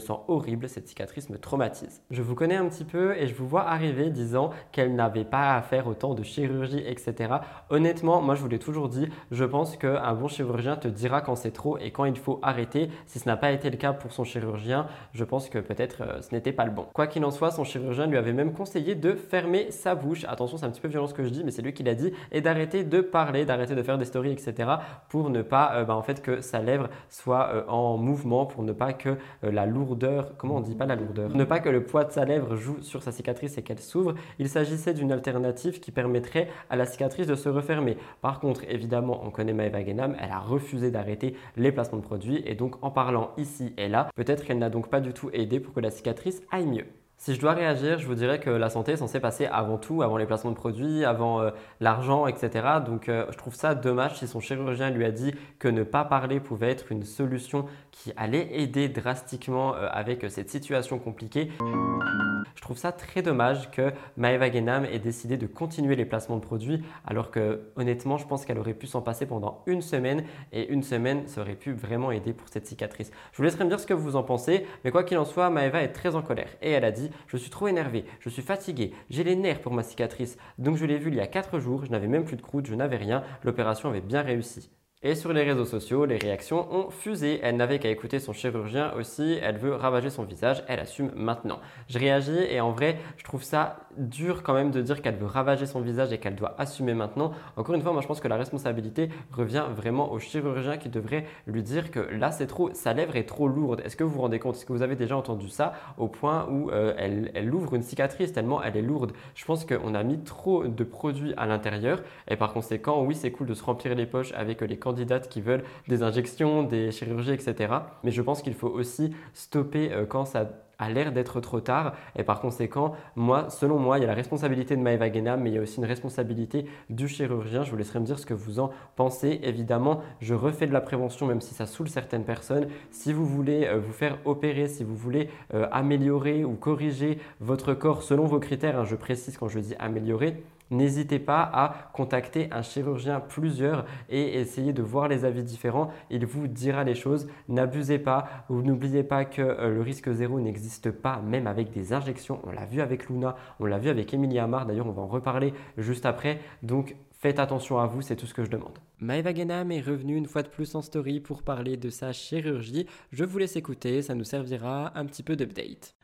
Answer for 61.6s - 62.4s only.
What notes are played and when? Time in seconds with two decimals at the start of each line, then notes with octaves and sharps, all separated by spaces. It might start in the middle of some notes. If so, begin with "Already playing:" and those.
Already playing: A#2 A#3 C6
61.73 F#2 C#6
61.93 C#4
62.01 F6
62.07 F#6
62.13 G#2
62.20 F6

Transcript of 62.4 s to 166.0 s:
Je trouve ça très dommage que Maeva Genam ait décidé de continuer les placements de produits alors que honnêtement je pense qu'elle aurait pu s'en passer pendant une semaine et une semaine ça aurait pu vraiment aider pour cette cicatrice. Je vous laisserai me dire ce que vous en pensez, mais quoi qu'il en soit, Maeva est très en colère et elle a dit je suis trop énervée je suis fatigué, j'ai les nerfs pour ma cicatrice. Donc je l'ai vu il y a 4 jours, je n'avais même plus de croûte, je n'avais rien, l'opération avait bien réussi. Et sur les réseaux sociaux, les réactions ont fusé. Elle n'avait qu'à écouter son chirurgien aussi. Elle veut ravager son visage. Elle assume maintenant. Je réagis et en vrai, je trouve ça dur quand même de dire qu'elle veut ravager son visage et qu'elle doit assumer maintenant. Encore une fois, moi je pense que la responsabilité revient vraiment au chirurgien qui devrait lui dire que là c'est trop, sa lèvre est trop lourde. Est-ce que vous vous rendez compte? Est-ce que vous avez déjà entendu ça au point où euh, elle, ouvre une cicatrice tellement elle est lourde? Je pense qu'on a mis trop de produits à l'intérieur et par conséquent, oui, c'est cool de se remplir les poches avec les qui veulent des injections, des chirurgies, etc. Mais je pense qu'il faut aussi stopper euh, quand ça a l'air d'être trop tard. Et par conséquent, moi, selon moi, il y a la responsabilité de Maeva mais il y a aussi une responsabilité du chirurgien. Je vous laisserai me dire ce que vous en pensez. Évidemment, je refais de la prévention, même si ça saoule certaines personnes. Si vous voulez euh, vous faire opérer, si vous voulez euh, améliorer ou corriger votre corps selon vos critères, hein, je précise quand je dis améliorer, N'hésitez pas à contacter un chirurgien plusieurs et essayer de voir les avis différents. Il vous dira les choses. N'abusez pas. Vous n'oubliez pas que euh, le risque zéro n'existe pas, même avec des injections. On l'a vu avec Luna, on l'a vu avec Emilia Amar. D'ailleurs, on va en reparler juste après. Donc, Faites attention à vous, c'est tout ce que je demande. Maeva Genam est revenue une fois de plus en story pour parler de sa chirurgie. Je vous laisse écouter, ça nous servira un petit peu d'update.